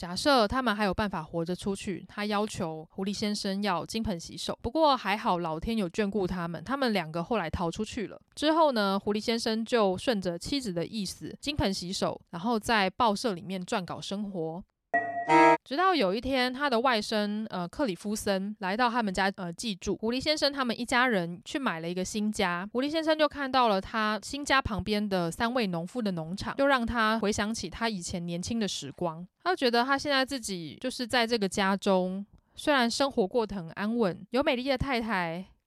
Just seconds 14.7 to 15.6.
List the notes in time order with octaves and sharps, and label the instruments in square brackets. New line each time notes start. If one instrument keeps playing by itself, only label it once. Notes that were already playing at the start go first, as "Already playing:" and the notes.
[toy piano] F5
[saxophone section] D#3 E4